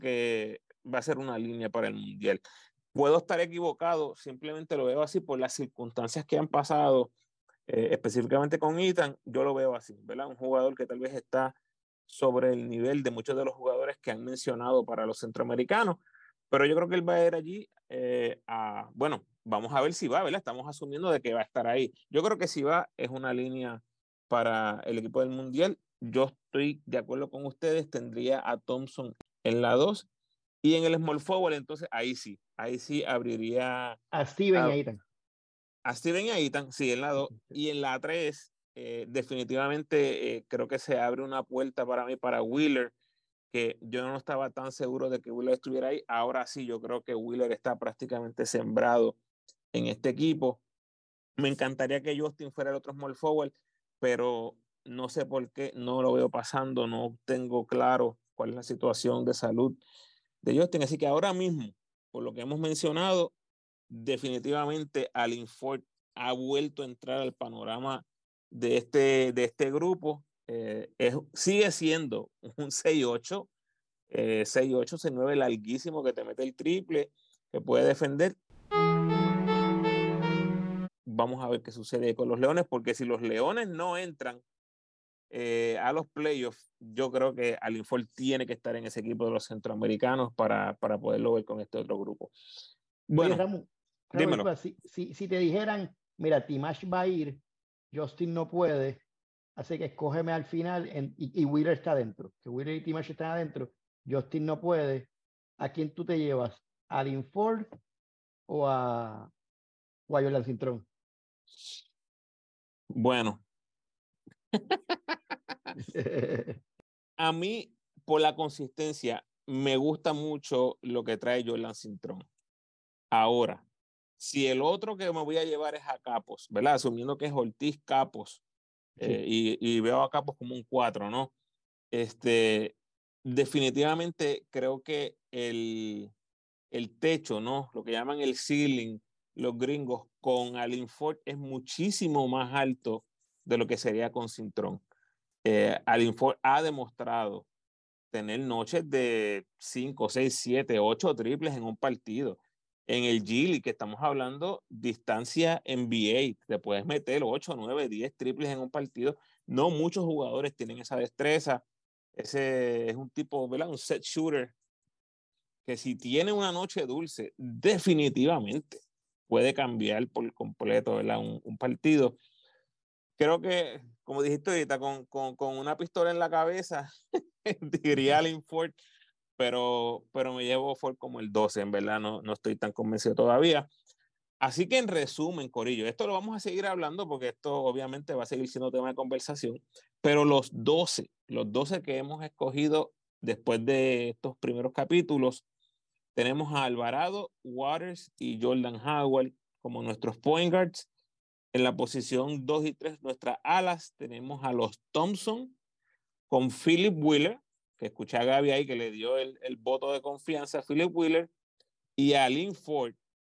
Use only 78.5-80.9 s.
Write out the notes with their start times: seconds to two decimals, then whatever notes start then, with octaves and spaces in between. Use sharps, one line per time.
78.72 E3 G#4
79.09 F#3 A4
79.47 A4
79.84 A4
80.22 F#3 A#4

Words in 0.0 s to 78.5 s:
que va a ser una línea para el Mundial. Puedo estar equivocado, simplemente lo veo así por las circunstancias que han pasado, eh, específicamente con Ethan, yo lo veo así, ¿verdad? Un jugador que tal vez está sobre el nivel de muchos de los jugadores que han mencionado para los centroamericanos, pero yo creo que él va a ir allí eh, a, bueno, vamos a ver si va, ¿verdad? Estamos asumiendo de que va a estar ahí. Yo creo que si va es una línea para el equipo del Mundial. Yo estoy de acuerdo con ustedes, tendría a Thompson en la 2 y en el small forward, entonces ahí sí, ahí sí abriría a Steven a, y Aitan. A Steven y sí, en la 2 y en la 3 eh, definitivamente eh, creo que se abre una puerta para mí, para Wheeler, que yo no estaba tan seguro de que Wheeler estuviera ahí. Ahora sí, yo creo que Wheeler está prácticamente sembrado en este equipo. Me encantaría que Justin fuera el otro small forward, pero no sé por qué no lo veo pasando, no tengo claro cuál es la situación de salud de Justin. Así que ahora mismo, por lo que hemos mencionado, definitivamente Alin Ford ha vuelto a entrar al panorama de este, de este grupo. Eh, sigue siendo un 6-8, eh, 6-8, 6-9 larguísimo que te mete el triple, que puede defender,